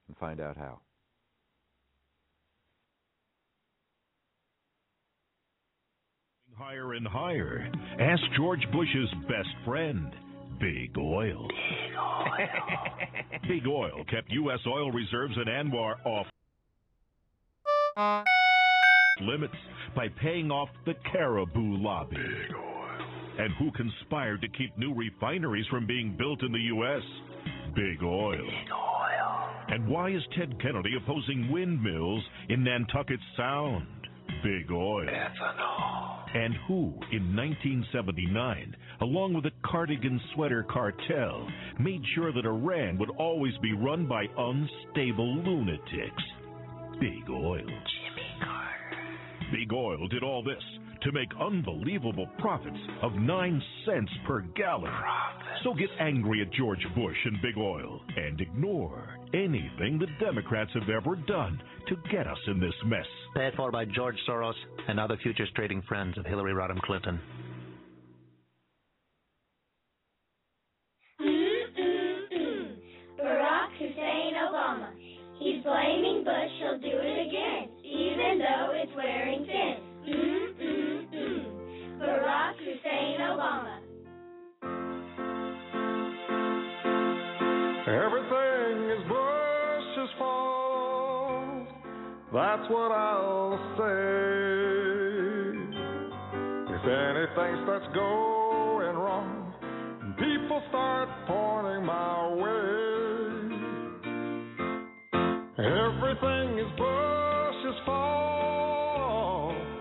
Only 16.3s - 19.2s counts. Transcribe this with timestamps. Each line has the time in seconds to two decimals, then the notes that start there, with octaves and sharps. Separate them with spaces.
17.67 D5
17.97 G#3
18.26 F#5 C#7
18.83 G6 C#7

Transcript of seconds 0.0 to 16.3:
and find out how. Higher and higher. Ask George Bush's best friend, Big Oil. Big Oil. Big Oil kept U.S. oil reserves in ANWR off